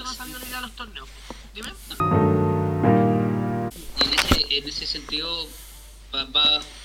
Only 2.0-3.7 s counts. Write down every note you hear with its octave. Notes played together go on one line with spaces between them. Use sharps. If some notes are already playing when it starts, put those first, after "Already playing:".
Already playing: G2 D#3 F#3 D#6
G2 D#3 F#3 A3 D#4
A#2 G3 A#3 D#4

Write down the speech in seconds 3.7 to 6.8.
Y en ese, en ese sentido va, va